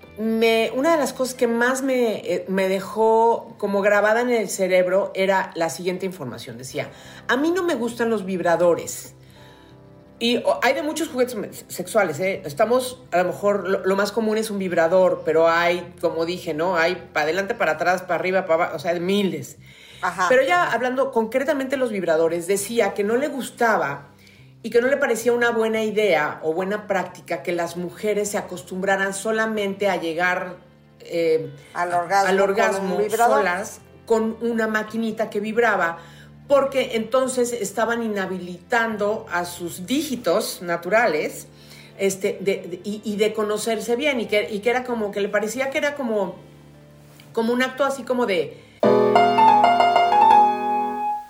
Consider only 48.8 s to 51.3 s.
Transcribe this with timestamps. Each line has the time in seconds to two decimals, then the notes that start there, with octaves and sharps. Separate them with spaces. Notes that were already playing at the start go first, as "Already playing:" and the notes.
48.83 B2 G#3 B3 D5
49.15 F5
49.38 A5
49.48 G#5
49.64 F5
49.80 F5
49.96 F5
50.12 G#5
50.21 A5
50.31 G#5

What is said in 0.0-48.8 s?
me, una de las cosas que más me, eh, me, dejó como grabada en el cerebro era la siguiente información. Decía, a mí no me gustan los vibradores. Y hay de muchos juguetes sexuales, ¿eh? Estamos, a lo mejor, lo, lo, más común es un vibrador, pero hay, como dije, ¿no? Hay para adelante, para atrás, para arriba, para abajo, o sea, miles. Pero ya hablando concretamente de los vibradores, decía que no le gustaba y que no le parecía una buena idea o buena práctica que las mujeres se acostumbraran solamente a llegar eh, al orgasmo, con solas con una maquinita que vibraba, porque entonces estaban inhabilitando a sus dígitos naturales este, y, de conocerse bien y que, y que era como que le parecía que era como, como un acto así como de